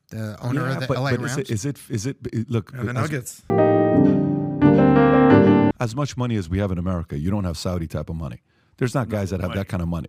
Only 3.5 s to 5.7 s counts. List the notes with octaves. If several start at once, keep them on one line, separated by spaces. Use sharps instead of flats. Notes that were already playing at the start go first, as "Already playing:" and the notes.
Already playing: A2 F3 A#3 F4 G4
D#4
F2 D3 G3 D4
D2 D3 G3 A#3 D4
C4
A#3
C4
A2 G3 A#3 D4
D4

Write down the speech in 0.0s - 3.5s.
The owner of the but, LA but Rams. is it, is it is it look Yeah, the as- Nuggets.